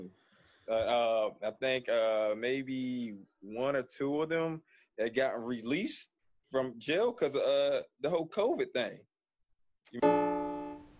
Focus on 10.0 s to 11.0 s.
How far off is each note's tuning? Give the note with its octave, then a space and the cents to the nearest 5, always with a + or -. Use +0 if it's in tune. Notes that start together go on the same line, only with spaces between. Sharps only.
F3 +20 D4 +0 A4 -40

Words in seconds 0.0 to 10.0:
them. Uh, uh, I think uh, maybe one or two of them had gotten released from jail because uh, the whole COVID thing. You